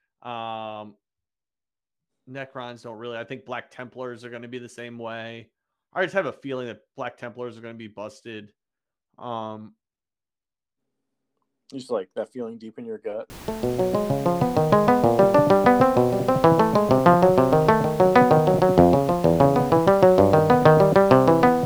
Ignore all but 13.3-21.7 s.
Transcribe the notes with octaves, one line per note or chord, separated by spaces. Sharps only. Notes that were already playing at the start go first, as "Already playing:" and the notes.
A3
B2
F#3
G#3
C#3
F3
B3
D#3
G#3
B3
A#2
G3
D4
G3
B3
C4
B2
G3
C4
E3
A3
G#3
C3
F3
F#3
C3
D#3
A3
D#3
F#3
B3
D#3
F#3
F#3
F2
C#3
F3
E2
C#3
B3
E3
G3
F#3
G2
D#3
B3
D#3
G3
G3
C3
E3
B3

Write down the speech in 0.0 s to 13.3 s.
Um Necrons don't really. I think Black Templars are going to be the same way. I just have a feeling that Black Templars are going to be busted. Um Just like that feeling deep in your gut.